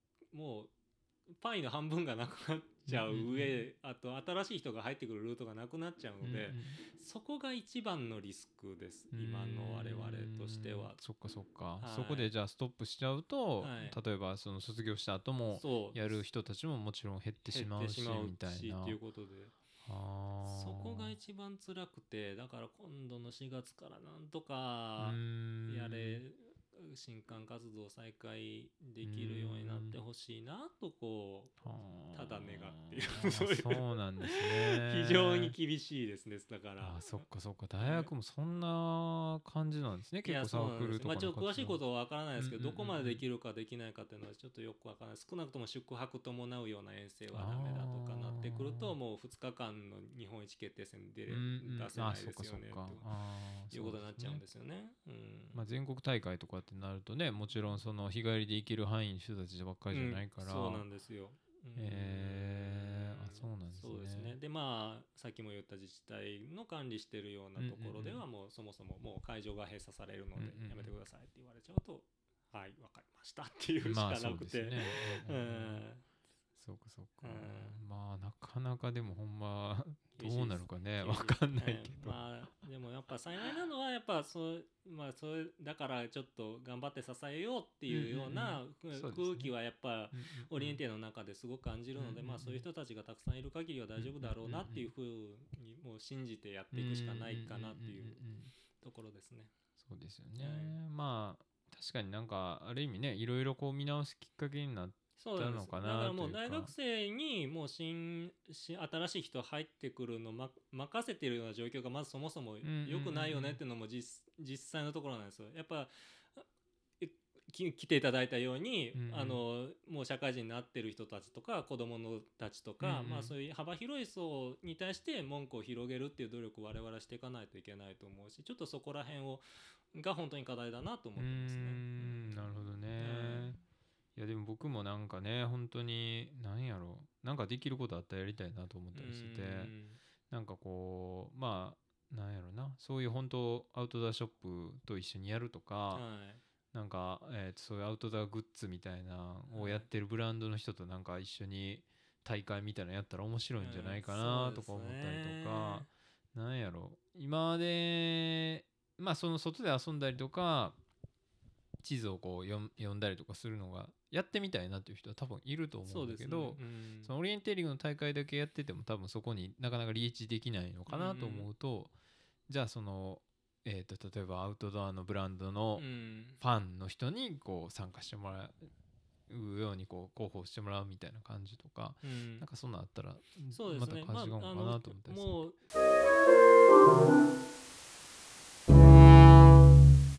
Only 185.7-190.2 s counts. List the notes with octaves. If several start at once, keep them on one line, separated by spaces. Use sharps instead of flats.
C2 C#5 D#5
E4 C#5
A#3 F4 C5
G3 C4 D4 D#4 F4 G4
F#2 C3 D#3
E3 C4 D4
C#2 C#3 E3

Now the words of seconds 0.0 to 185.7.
もうパイの半分がなくなっちゃう上、あと新しい人が入ってくるルートがなくなっちゃうので、そこが一番のリスクです。今の我々としては。うん。そっかそっか、はい。そこでじゃあストップしちゃうと、はい。例えばその卒業した後もやる人たちももちろん減ってしまうしみたいな。っていうことで。そこが一番辛くてだから今度の4月からなんとかうん。やれ新刊活動再開できるようになってほしいなとこうただ願っていそうなんですね。非常に厳しいですねだから。あそっかそっか。大学もそんな感じなんですね結構サークルとかのまあちょっと詳しいことはは分からないですけど、どこまでできるかできないかっていうのはちょっとよく分からない。少なくとも宿泊伴うような遠征はダメだとかなってくるともう2日間の日本一決定戦で出うんうん。せないですよねと。いうことになっちゃうんそですよね。うん。まあ、全国大会とかってなるとねもちろんその日帰りで行ける範囲の人たちばっかりじゃないから、うんそうなんですよ。うん。へー。あそうなんですね。そうですね。でまあさっきも言った自治体の管理してるようなところではもうそもそももう会場が閉鎖されるのでやめてくださいって言われちゃうとはいわかりましたっていうしまあかなくて。そうそうかそうか、うん。まあなかなかでもほんまどうなるかねわかんないけど、まあでもやっぱ幸いなのはやっぱそうまあそれだからちょっと頑張って支えようっていうような空気はやっぱオリエンテーの中ですごく感じるので、まあそういう人たちがたくさんいる限りは大丈夫だろうなっていうふうにもう信じてやっていくしかないかなっていうところですね。そうですよね、はい。まあ確かになんかある意味ねいろいろこう見直すきっかけになっそうなのかなだからもう大学生にもう新新新しい人入ってくるの、ま、任せてるような状況がまずそもそも良くないよねっていうのも実実際のところなんですよ。やっぱ来ていただいたように、うんうん。あのもう社会人になってる人たちとか子供のたちとか、うんうん。まあ、そういう幅広い層に対して文句を広げるっていう努力を我々はしていかないといけないと思うしちょっとそこら辺をが本当に課題だなと思ってますね。うーんなるほどね、うんいやでも僕もなんかね本当に何やろうなんかできることあったらやりたいなと思ったりしてて、うん。なんかこうまあなんやろなそういう本当アウトドアショップと一緒にやるとか、はい。なんか、えーとそういうアウトドアグッズみたいなのをやってるブランドの人となんか一緒に大会みたいなのやったら面白いんじゃないかなとか思ったりとか、なんやろ。今までまあその外で遊んだりとか地図をこう読んだりとかするのがやってみたいなっていう人は多分いると思うんだけど、ね。うん。そのオリエンテーリングの大会だけやってても多分そこになかなかリーチできないのかなと思うと、じゃあその、えー、と例えばアウトドアのブランドのうん。ファンの人にこう参加してもらうようにこう広報してもらうみたいな感じとか、うん。なんかそんなんあったら。また感じが合うのかなと思ったりする。